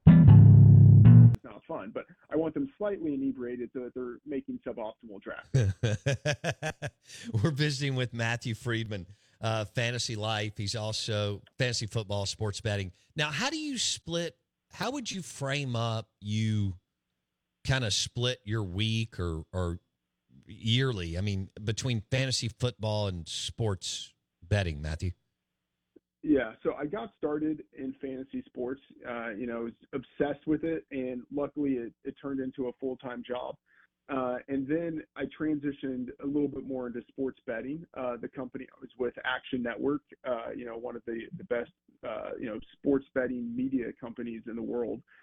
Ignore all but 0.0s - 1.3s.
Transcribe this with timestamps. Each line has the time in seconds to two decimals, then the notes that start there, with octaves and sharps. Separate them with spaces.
0.07 E3 G3 A#3 B3
0.27 G#2 C#3 E3
1.05 A#2 E3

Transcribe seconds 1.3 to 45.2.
it's not fun, but I want them slightly inebriated so that they're making suboptimal drafts. We're visiting with Matthew Freedman, uh, Fantasy Life. He's also fantasy football, sports betting. Now, how do you split? How would you frame up you kind of split your week or or yearly? I mean, between fantasy football and sports betting, Matthew. Yeah, so I got started in fantasy sports. Uh, you know, I was obsessed with it, and luckily it, it turned into a full time job. Uh, and then I transitioned a little bit more into sports betting. Uh, the company I was with, Action Network, uh, you know, one of the the best uh, you know sports betting media companies in the world.